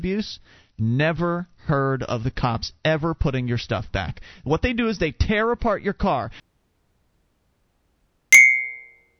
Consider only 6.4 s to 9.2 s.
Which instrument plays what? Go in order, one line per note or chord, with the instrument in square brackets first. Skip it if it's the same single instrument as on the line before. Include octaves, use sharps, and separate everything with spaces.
[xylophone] C7 C#7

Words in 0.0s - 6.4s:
abuse, never heard of the cops ever putting your stuff back. What they do is they tear apart your car.